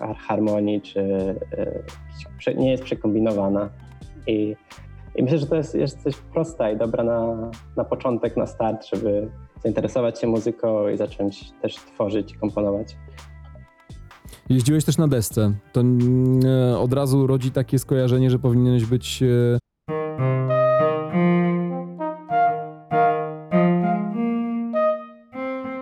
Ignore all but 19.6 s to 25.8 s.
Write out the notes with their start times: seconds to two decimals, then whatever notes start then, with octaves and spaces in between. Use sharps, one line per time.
19.88 D#3
20.18 C3
20.49 D#5
20.79 D#3
21.10 F3
21.70 C4
22.00 D#4
22.30 D#3 F5
22.91 D#3 F5
23.52 F3 D#5
23.82 G#3 F5
24.13 A#3
24.74 D#5
25.34 C4